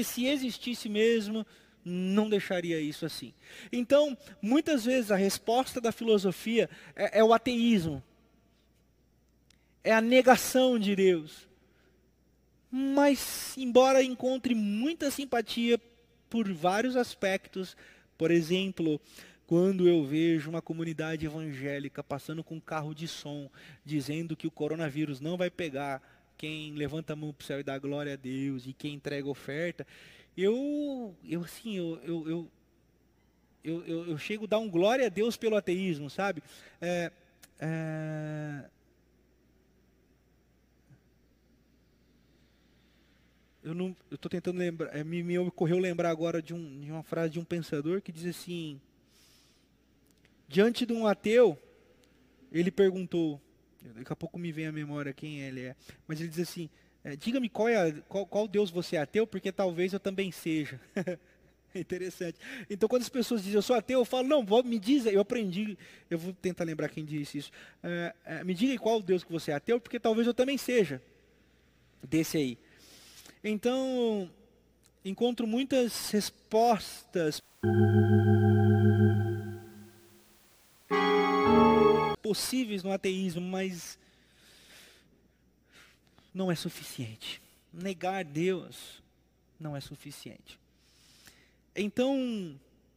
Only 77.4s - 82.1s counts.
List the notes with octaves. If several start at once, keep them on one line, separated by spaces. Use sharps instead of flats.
G#2 G#3 F4 G5
F#2 G4 G#4 C#6
D#2 A4